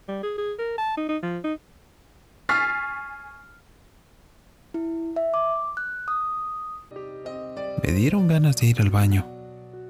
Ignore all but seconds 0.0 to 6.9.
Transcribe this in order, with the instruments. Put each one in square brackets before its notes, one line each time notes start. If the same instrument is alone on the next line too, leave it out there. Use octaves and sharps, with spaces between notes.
[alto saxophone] G3
G#4
G#4
A#4
A5
D#4
D#4
F3
D#4
[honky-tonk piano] G#5 C#6 F6 A6 B6 C7
[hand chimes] E4
E5
D6
F#6
D#6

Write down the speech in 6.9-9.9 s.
Me dieron ganas de ir al baño.